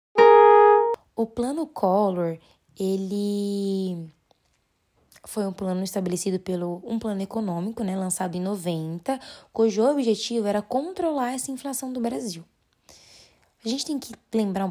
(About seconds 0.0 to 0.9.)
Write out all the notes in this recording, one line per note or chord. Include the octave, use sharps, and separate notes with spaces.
G#4 A#4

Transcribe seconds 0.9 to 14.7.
o Plano Collor, ele foi um plano estabelecido pelo um plano econômico, né, lançado em 90, cujo objetivo era controlar essa inflação do Brasil. A gente tem que lembrar um